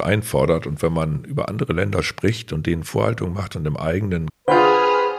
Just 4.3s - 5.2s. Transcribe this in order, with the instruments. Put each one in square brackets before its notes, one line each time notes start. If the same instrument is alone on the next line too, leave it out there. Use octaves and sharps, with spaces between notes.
[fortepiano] D3 F4 [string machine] G#4 D#6 F6 [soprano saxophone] B4 [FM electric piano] C5 G5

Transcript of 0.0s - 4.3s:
einfordert und wenn man über andere Länder spricht und denen Vorhaltung macht und im eigenen